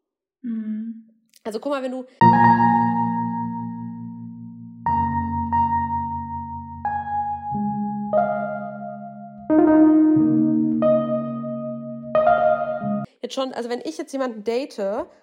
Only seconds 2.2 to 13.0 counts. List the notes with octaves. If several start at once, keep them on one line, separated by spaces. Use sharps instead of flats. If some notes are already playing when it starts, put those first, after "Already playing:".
A#2 F3 A#3 A#5
G#5
A#5
F2 C#3 A#3 A#5
A#5
G#5
C#3 G#3
D#5
F5
D#4
F4
D#4
C#3 A#3
D#5
D#5
F5
D#5
C#3 G#3